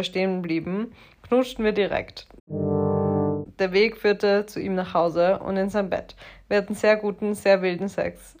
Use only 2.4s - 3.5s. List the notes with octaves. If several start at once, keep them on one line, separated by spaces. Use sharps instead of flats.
G2 D3 D#3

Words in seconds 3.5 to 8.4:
Der Weg führte zu ihm nach Hause und in sein Bett. Wir hatten sehr guten, sehr wilden Sex.